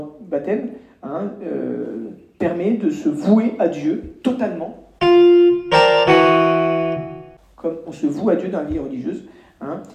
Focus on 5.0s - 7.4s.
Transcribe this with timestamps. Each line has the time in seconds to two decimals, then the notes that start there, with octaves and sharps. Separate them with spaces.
5.01 F4
5.72 A#4 C5 D5 G5 A5 A#5
6.07 E3 F#4 D#6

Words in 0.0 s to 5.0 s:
baptême hein, euh, permet de se vouer à Dieu totalement,